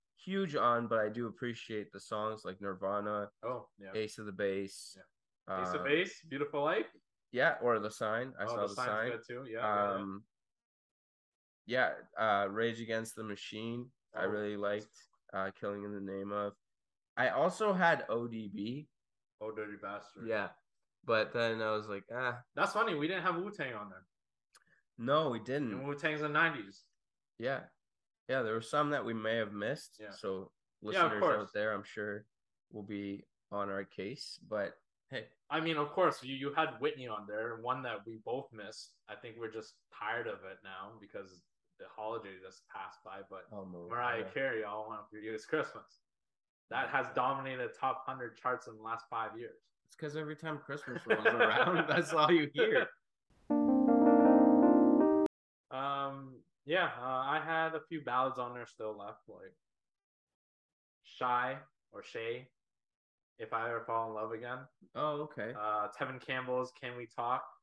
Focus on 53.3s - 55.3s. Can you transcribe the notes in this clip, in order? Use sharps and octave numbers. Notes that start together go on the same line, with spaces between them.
A#3 D4
C4
A#3 D4
D#4
A#3 D4
D4
C4 D#4
D4 F4
D#4 G4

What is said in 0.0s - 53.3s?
huge on, but I do appreciate the songs like Nirvana, Oh, yeah. Ace of the Base, Ace of uh, Base, Beautiful Life. yeah, or The Sign. I Oh, saw The the, sign. good too. Yeah, yeah, yeah. Um, yeah, uh, Rage Against the Machine. I Oh, really liked. Uh, Killing in the Name of. I also had ODB. Oh, Dirty Bastard. Yeah, but then I was like, ah, That's funny. We didn't have Wu Tang on there. no, we didn't. And Wu Tang's in the 90s. Yeah. Yeah, there were some that we may have missed. Yeah. So listeners course. out there, I'm sure will be on our case. But hey, I mean, of course, you, you had Whitney on there, one that we both missed. I think we're just tired of it now because the holiday just passed by. But oh no. Mariah Carey, All I Want for You is Christmas. That has dominated the top 100 charts in the last five years. It's because every time Christmas rolls around, that's all you hear.